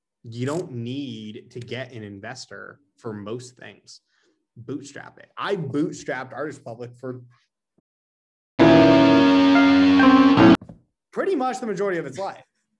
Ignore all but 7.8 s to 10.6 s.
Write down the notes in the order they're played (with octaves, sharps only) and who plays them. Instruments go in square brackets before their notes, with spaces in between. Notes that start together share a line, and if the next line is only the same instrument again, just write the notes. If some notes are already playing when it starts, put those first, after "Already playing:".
[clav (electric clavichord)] D#2 A#2 E3 [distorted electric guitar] C#4 A#4
[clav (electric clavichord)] F5
C4 G5
[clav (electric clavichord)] B1 A2 [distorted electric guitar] C#4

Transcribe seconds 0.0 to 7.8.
you don't need to get an investor for most things. Bootstrap it. I bootstrapped Artist Public for